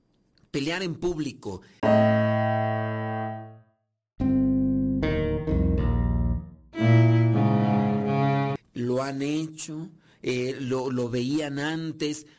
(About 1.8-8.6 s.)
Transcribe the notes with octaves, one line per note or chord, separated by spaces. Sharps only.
A2 D#5
G1 C4
D1 D#2 D#3
C2 F2 D#3
A#1 D#2
A#2 E4
G#2 C#3
C#3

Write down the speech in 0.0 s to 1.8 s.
pelear en público,